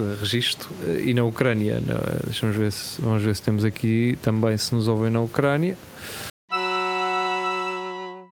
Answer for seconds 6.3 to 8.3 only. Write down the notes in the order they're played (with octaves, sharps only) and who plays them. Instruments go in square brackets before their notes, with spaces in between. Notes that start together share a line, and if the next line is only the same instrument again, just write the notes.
[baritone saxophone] F#3 [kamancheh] F#5 [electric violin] B5 [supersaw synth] E6